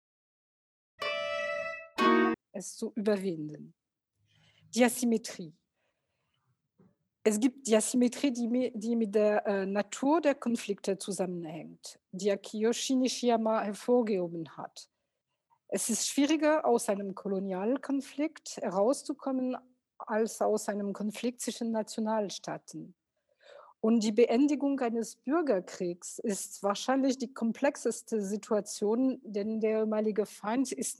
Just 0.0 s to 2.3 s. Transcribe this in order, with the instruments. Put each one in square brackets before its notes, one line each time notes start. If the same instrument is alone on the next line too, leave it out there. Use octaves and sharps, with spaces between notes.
[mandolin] D5 [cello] E5
[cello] A#3 E4 [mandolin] D#4 F#4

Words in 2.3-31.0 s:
es zu überwinden. Die Asymmetrie. Es gibt die Asymmetrie, die, mit der äh, Natur der Konflikte zusammenhängt, die Kiyoshi Nishiyama hervorgehoben hat. Es ist schwieriger, aus einem Kolonialkonflikt herauszukommen, als aus einem Konflikt zwischen Nationalstaaten. Und die Beendigung eines Bürgerkriegs ist wahrscheinlich die komplexeste Situation, denn der ehemalige Feind ist